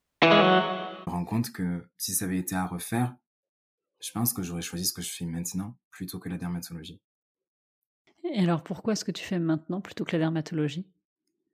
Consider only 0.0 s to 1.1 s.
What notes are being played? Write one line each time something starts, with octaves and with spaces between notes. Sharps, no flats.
E3
G#3
F#3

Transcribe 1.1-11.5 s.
rends compte que si ça avait été à refaire, je pense que j'aurais choisi ce que je fais maintenant plutôt que la dermatologie. Et alors pourquoi est-ce que tu fais maintenant plutôt que la dermatologie?